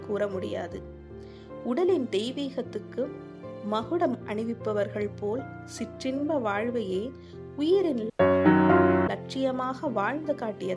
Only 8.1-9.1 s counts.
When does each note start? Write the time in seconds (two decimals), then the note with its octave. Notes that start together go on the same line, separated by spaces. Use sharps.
8.19 F#2 C#5
8.44 D#3 F#3
8.69 F#2 F4